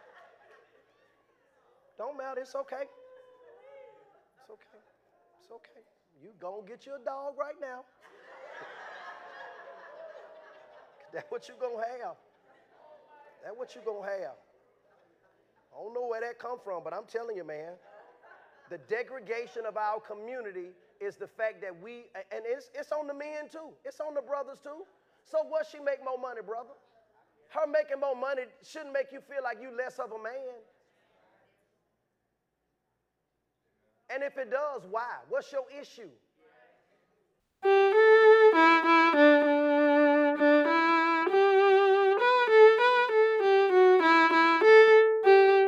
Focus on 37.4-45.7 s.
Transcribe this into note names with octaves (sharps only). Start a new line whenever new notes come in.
G4
A4
E4
E4
D4
D4
D4
E4
G4
B4
A4
B4
A4
G4
F#4
E4
E4
A4
G4